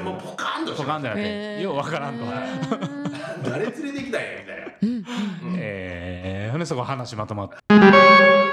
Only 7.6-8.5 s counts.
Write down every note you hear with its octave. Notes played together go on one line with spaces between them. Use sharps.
G#3
G3
C#5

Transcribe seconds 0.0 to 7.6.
いや、もうポカーンとポカンじゃなくて、ようわからんと。誰連れてきたんや、みたいな。えー、そこ話まとまって。